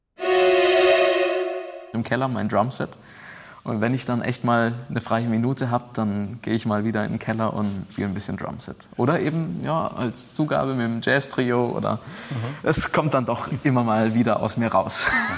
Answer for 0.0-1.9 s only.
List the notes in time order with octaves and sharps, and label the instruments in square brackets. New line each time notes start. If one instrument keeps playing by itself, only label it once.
[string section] F4 F#4 C#5 D#5 E5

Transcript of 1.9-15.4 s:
im Keller, mein Drumset. Und wenn ich dann echt mal eine freie Minute habe, dann gehe ich mal wieder in den Keller und spiele ein bisschen Drumset. Oder eben ja als Zugabe mit dem Jazz-Trio oder es mhm. kommt dann doch immer mal wieder aus mir raus.